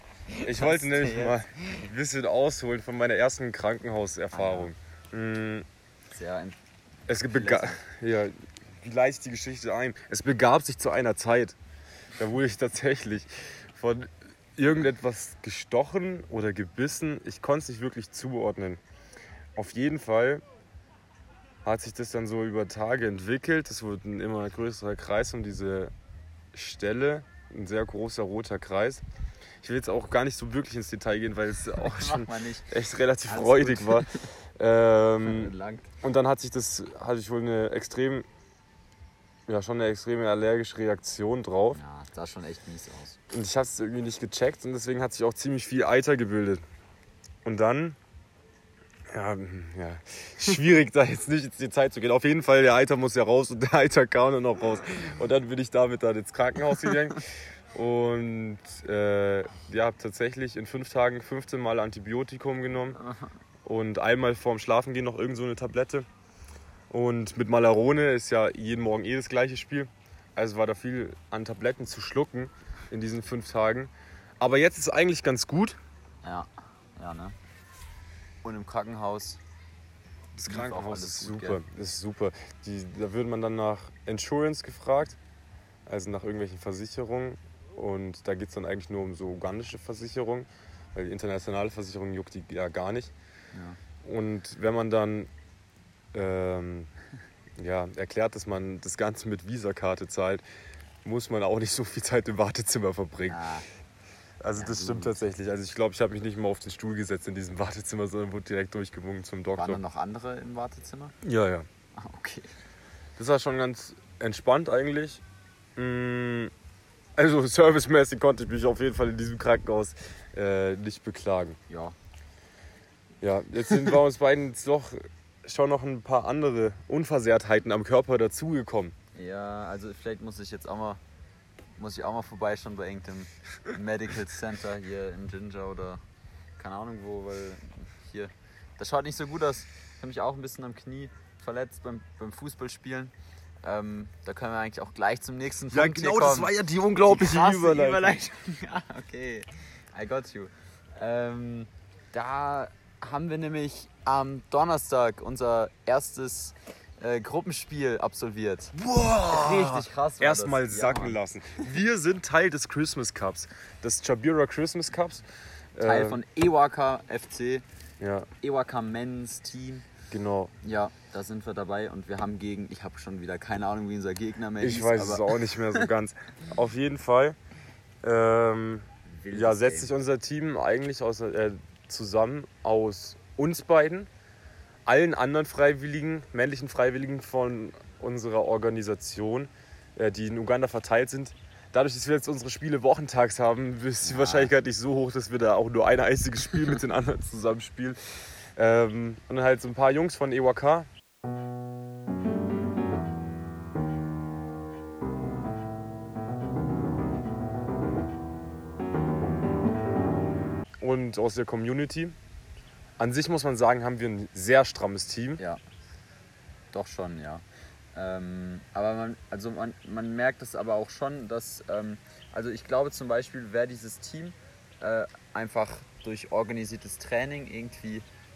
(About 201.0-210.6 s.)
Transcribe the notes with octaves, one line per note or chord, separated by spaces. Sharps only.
B2
F#2 F#3
A3
G2 G3
G2 G3
G2 G3
F#2 F#3
E2 E3
D#2 D#3
C2 C3
B2
A2
A2
B2
C2 C3
D#2 D#3
F#2 F#3
D#2 D#3
C2 C3
B2
A2
A2
B2
C2 C3
D#2 D#3
E2 E3
F#2 F#3
D#2 D#3
D#2 D#3
E2 E3
G2 G3
A2 A3
A2 A3
G2 G3
F#2 F#3
D#2 D#3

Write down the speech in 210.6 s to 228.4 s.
und aus der Community. An sich muss man sagen, haben wir ein sehr strammes Team. Ja, doch schon, ja. Ähm, aber man, also man, man merkt es aber auch schon, dass, ähm, also ich glaube zum Beispiel, wäre dieses Team äh, einfach durch organisiertes Training irgendwie